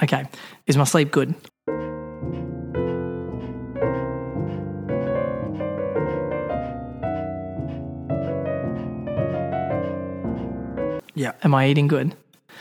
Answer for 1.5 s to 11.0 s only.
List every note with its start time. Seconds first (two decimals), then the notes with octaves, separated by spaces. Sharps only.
1.67 D#2 D#3 A#4 C5
2.21 E2 C#3 F3
2.75 F2 C3 F3 A4 B4
3.28 C2 B2
3.76 C#5
3.82 C#2 C3 E3 A#4 C5
4.35 G2 D3 F3
4.89 D2 C3 F3 B4 C#5
5.07 C#5
5.15 C5 D5
5.42 G2 D#3
5.60 C5 D5
5.78 B4 C#5
5.95 D#2 D3 F3 A#4 C5
6.06 C5
6.13 B4 C#5
6.31 C5 D5
6.49 C#2 B2 D#5 F5
7.03 F#2 D#3 E5 F#5
7.56 E2 C#3 E3
8.10 F#2 C#3 E3 D5 E5
8.27 B4 C#5
8.45 C#5 D#5
8.63 D2 C3 F3
9.07 D5
9.17 F#2 C#3 F3 C#5 D#5
9.34 D#5 F5
9.52 E5 F#5
9.70 F#2 D#3 C5 D5
10.24 C2 A#2 F3
10.77 D#3 B4 C#5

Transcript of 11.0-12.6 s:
Yeah. Am I eating good?